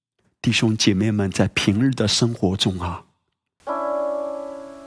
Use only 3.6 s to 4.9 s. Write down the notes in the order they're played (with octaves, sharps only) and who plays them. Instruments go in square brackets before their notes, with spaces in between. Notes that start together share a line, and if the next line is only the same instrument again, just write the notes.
[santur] C#4 D4 E4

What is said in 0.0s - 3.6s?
弟兄姐妹们在平日的生活中啊。